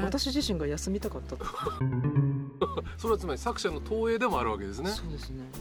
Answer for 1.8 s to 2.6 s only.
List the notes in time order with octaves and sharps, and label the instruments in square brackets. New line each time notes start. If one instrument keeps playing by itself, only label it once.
[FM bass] C3
B2
D3
C#3